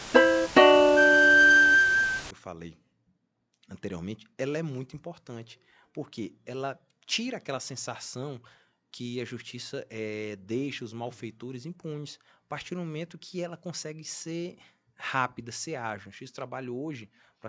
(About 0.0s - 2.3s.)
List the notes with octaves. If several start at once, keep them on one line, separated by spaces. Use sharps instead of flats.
E4 C5 B5
D4 F#4 D#5
G6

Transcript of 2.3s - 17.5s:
eu falei anteriormente, ela é muito importante, porque ela tira aquela sensação que a justiça é, deixa os malfeitores impunes, a partir do momento que ela consegue ser rápida, ser ágil. O trabalho hoje, para